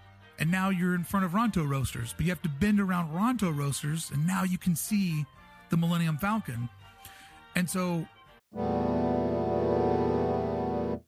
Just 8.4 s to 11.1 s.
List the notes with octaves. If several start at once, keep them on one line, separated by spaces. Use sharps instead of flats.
E2 A#2 G3 A3 B3